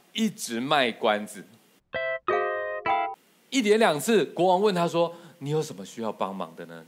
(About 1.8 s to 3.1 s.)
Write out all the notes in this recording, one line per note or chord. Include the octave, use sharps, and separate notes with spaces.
C5 E5
F#4 G#4 C5 D#5 F5 D#6
E4 A4 F5 G5 B5